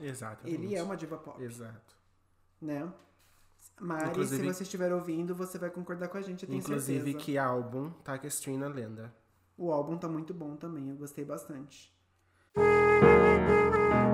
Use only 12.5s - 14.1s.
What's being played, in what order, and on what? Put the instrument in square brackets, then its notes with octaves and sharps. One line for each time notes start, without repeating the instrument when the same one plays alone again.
[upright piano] E1 [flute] G#4
[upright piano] D#2 D#3 F#3 A#3
[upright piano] E1 [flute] G#4
[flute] A4
G#4
[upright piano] B2 G#3